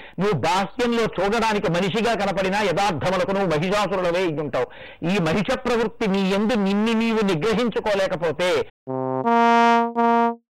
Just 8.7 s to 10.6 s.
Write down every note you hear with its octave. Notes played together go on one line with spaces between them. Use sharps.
C3
A#3
A#3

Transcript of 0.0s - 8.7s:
నువ్వు బాహ్యంలో చూడడానికి మనిషిగా కనపడినా యథార్థములకు నువ్వు మహిషాసురులవే ఉంటావు. ఈ మహిష ప్రవృత్తి నీ ఎందు నిన్ను నీవు నిగ్రహించుకోలేకపోతే